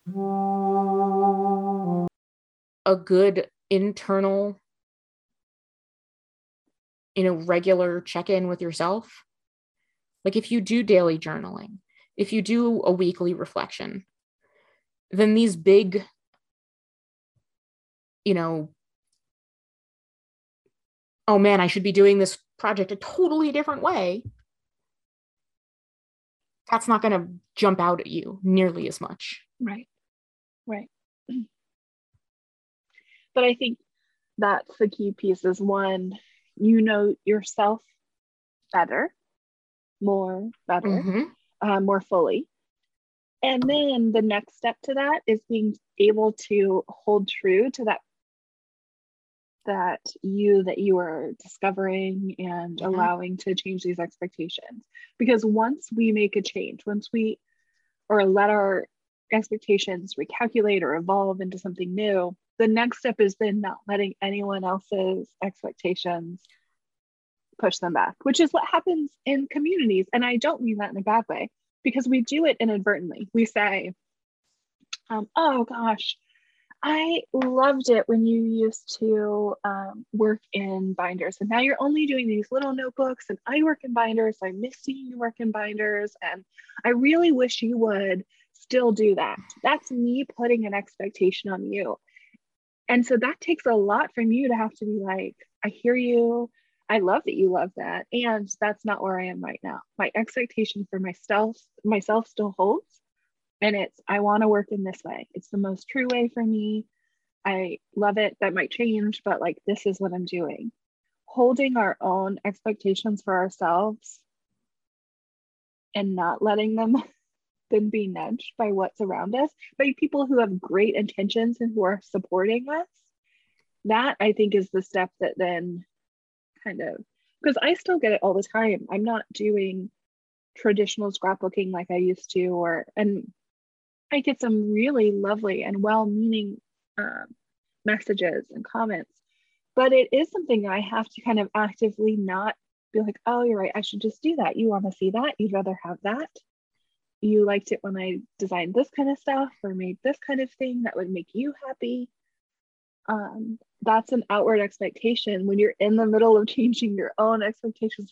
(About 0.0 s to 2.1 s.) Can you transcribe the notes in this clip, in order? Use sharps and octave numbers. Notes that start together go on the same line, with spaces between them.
F3
G3
F3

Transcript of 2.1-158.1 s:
a good internal you know regular check-in with yourself like if you do daily journaling if you do a weekly reflection then these big you know, oh man, I should be doing this project a totally different way, that's not going to jump out at you nearly as much. Right. Right. But I think that's the key piece is one, you know yourself better, more better, mm-hmm. uh, more fully. And then the next step to that is being able to hold true to that that you that you are discovering and mm-hmm. allowing to change these expectations. Because once we make a change once we or let our expectations recalculate or evolve into something new the next step is then not letting anyone else's expectations push them back which is what happens in communities. And i don't mean that in a bad way because we do it inadvertently. We say um, oh gosh I loved it when you used to um, work in binders, and now you're only doing these little notebooks. And I work in binders. I miss seeing you work in binders, and I really wish you would still do that. That's me putting an expectation on you, and so that takes a lot from you to have to be like, I hear you. I love that you love that. And that's not where I am right now. My expectation for myself, myself still holds. And it's I want to work in this way. It's the most true way for me. I love it. That might change, but like this is what I'm doing. Holding our own expectations for ourselves and not letting them then be nudged by what's around us, by people who have great intentions and who are supporting us. That I think is the step that then kind of because I still get it all the time. I'm not doing traditional scrapbooking like I used to, or and I get some really lovely and well-meaning um, messages and comments, but it is something that I have to kind of actively not be like, oh, you're right, I should just do that. You want to see that? You'd rather have that. You liked it when I designed this kind of stuff or made this kind of thing that would make you happy. Um, that's an outward expectation when you're in the middle of changing your own expectations